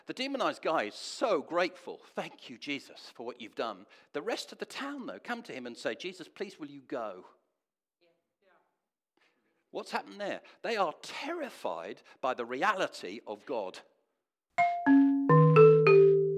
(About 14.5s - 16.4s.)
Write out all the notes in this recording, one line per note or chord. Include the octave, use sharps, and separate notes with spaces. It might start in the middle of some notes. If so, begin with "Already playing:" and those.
F5
C#4
D#3
A4
G4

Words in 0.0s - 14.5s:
The demonized guy is so grateful. Thank you, Jesus, for what you've done. The rest of the town, though, come to him and say, Jesus, please, will you go? What's happened there? They are terrified by the reality of God.